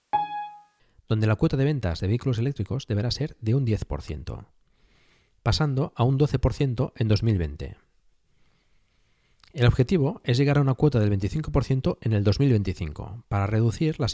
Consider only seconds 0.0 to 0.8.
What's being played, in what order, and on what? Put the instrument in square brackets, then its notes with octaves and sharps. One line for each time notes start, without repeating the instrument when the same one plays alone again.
[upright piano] G#5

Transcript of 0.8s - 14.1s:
donde la cuota de ventas de vehículos eléctricos deberá ser de un 10%, pasando a un 12% en 2020. El objetivo es llegar a una cuota del 25% en el 2025, para reducir las